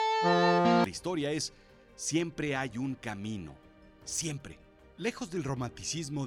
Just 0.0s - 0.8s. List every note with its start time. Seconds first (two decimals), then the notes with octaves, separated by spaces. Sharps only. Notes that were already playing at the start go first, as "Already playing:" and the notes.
Already playing: A4
0.24 F3
0.65 A#3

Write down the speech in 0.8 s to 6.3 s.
la historia es, siempre hay un camino. Siempre. Lejos del romanticismo